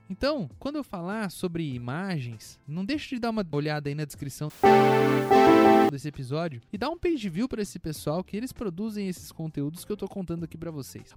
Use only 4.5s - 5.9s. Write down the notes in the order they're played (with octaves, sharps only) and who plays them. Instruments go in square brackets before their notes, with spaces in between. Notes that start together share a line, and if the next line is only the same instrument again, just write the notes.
[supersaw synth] C3 A3 D4 A4 [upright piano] G4
[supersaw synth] A3 C4 A4 E5 [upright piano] G4
[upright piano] E4
G4